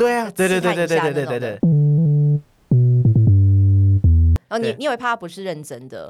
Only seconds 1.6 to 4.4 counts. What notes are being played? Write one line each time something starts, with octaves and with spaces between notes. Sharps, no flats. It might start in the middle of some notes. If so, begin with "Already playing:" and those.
E3
D3
E3
D3
B2
A2
A2
G2
E2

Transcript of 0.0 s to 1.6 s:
对啊，对对对对对对对对对。